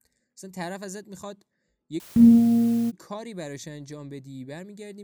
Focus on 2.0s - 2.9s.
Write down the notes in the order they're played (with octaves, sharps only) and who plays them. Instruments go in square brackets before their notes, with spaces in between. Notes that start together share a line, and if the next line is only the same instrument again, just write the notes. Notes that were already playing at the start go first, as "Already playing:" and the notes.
[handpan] A#3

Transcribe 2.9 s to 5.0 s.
کاری براش انجام بدی برمیگردی